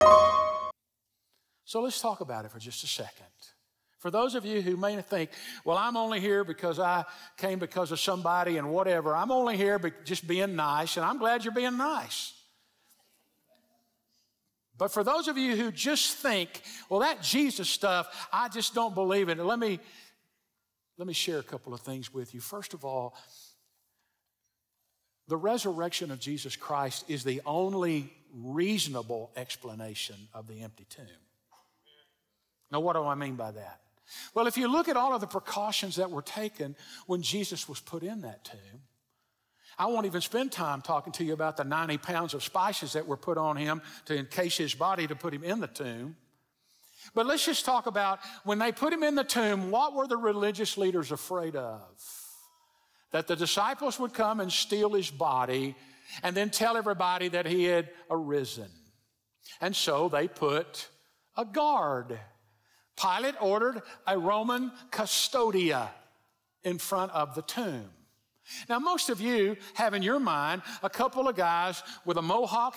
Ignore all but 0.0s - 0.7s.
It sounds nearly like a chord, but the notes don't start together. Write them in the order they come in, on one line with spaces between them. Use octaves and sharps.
D#5 C6 C#6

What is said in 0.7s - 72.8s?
So let's talk about it for just a second. For those of you who may think, well, I'm only here because I came because of somebody and whatever, I'm only here just being nice, and I'm glad you're being nice. But for those of you who just think, well, that Jesus stuff, I just don't believe in it. Let me, let me share a couple of things with you. First of all, the resurrection of Jesus Christ is the only reasonable explanation of the empty tomb. Now, what do I mean by that? Well, if you look at all of the precautions that were taken when Jesus was put in that tomb, I won't even spend time talking to you about the 90 pounds of spices that were put on him to encase his body to put him in the tomb. But let's just talk about when they put him in the tomb, what were the religious leaders afraid of? That the disciples would come and steal his body and then tell everybody that he had arisen. And so they put a guard. Pilate ordered a Roman custodia in front of the tomb. Now, most of you have in your mind a couple of guys with a mohawk